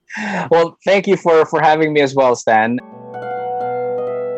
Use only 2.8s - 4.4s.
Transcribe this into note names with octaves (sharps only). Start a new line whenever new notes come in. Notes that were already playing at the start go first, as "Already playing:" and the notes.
Already playing: G3 A3 C#5
B2
B2 F#5
F5
F#5
F#3
B2 F5
G3
D#5
B2 E5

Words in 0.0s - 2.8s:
well thank you for for having me as well stan.